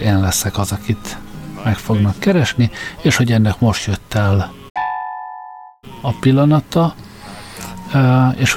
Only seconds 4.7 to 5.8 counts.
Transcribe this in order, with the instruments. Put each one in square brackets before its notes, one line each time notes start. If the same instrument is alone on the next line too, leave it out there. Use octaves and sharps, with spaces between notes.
[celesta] F#5 G#5 A5 B5 A6